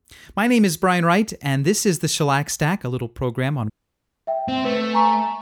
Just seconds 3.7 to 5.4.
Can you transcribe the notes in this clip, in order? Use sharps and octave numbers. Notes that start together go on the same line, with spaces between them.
E5 G5
C4
A3 B4
G#5 A#5 C#6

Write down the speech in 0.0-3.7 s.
My name is Brian Wright, and this is the Shellac Stack, a little program on